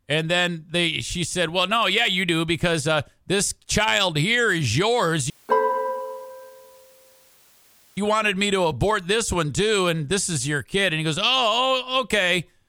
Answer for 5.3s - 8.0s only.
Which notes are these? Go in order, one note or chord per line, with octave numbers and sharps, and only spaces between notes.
A4 C5 B5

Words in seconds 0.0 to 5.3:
And then they, she said, Well, no, yeah, you do, because uh, this child here is yours.